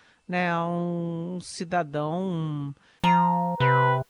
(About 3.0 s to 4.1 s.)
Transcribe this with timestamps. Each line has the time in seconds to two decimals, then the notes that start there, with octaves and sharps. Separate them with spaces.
3.04 F3 A#5
3.60 C3 B4